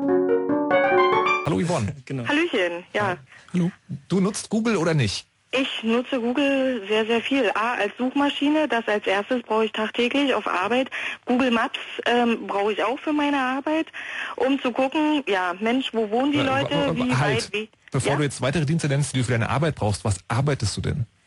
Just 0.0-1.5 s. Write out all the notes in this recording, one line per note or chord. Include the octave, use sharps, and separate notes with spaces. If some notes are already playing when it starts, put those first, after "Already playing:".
Already playing: C#4
F#4
A#4
D4
C#5 F#5
G5
F#4
C6
A4 C#6
D6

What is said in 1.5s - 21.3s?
Hallo Yvonne. Genau. Hallöchen, ja. Hallo. Du nutzt Google oder nicht? Ich nutze Google sehr, sehr viel. A, als Suchmaschine, das als erstes brauche ich tagtäglich auf Arbeit. Google Maps ähm, brauche ich auch für meine Arbeit, um zu gucken, ja, Mensch, wo wohnen die äh, Leute, wie halt. weit, wie... Bevor ja? du jetzt weitere Dienste nennst, die du für deine Arbeit brauchst, was arbeitest du denn?